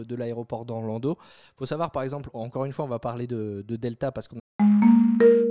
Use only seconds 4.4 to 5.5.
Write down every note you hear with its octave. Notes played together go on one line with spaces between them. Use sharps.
G#3
A#3
A#4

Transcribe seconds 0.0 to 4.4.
de l'aéroport d'Orlando. Faut savoir par exemple, encore une fois on va parler de, de Delta parce qu'on